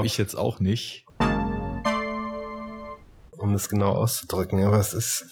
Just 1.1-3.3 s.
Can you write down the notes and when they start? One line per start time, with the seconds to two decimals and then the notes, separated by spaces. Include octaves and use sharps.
1.20 G#1 F#2 C#3 G#3 A#3 A5
1.85 A3 D5 C6 C7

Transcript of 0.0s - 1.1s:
ich jetzt auch nicht.